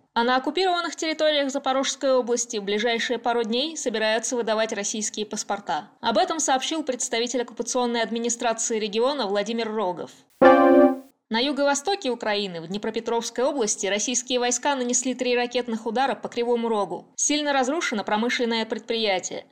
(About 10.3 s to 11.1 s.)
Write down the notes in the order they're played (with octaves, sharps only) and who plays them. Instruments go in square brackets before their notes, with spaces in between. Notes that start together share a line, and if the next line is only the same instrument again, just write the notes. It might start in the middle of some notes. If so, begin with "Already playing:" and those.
[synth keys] C4 C#4 F4 C5 D5 G5